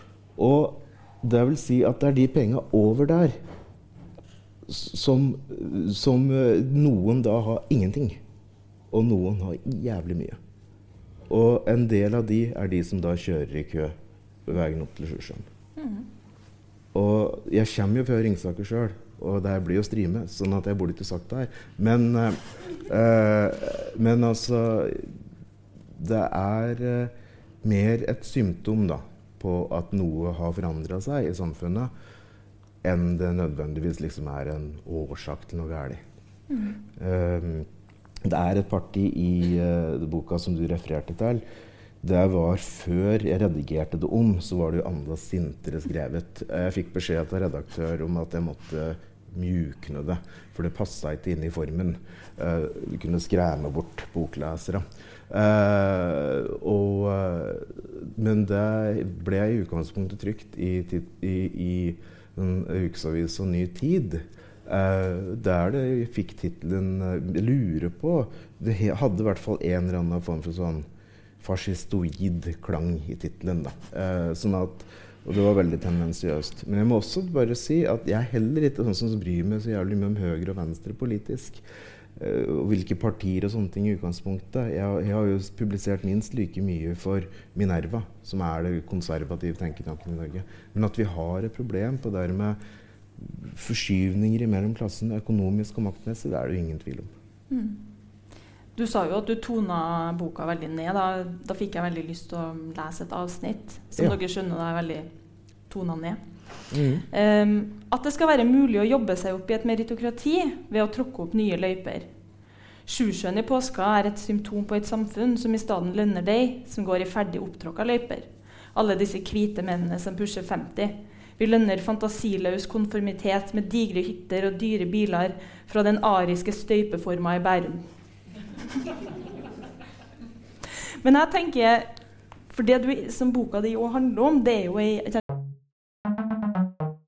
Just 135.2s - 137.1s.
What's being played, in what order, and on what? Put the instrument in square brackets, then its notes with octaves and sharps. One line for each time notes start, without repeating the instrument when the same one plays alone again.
[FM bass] C#3
G#3
A3
A3
G#3
F#3
D#3